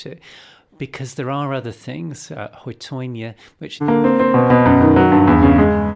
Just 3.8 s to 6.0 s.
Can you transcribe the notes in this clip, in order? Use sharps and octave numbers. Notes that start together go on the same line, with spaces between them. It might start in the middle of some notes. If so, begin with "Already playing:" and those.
Already playing: D3
A#3
C4
C4
B2
B2
F#2
D#3
F#3
G2
E2
C#3
G#3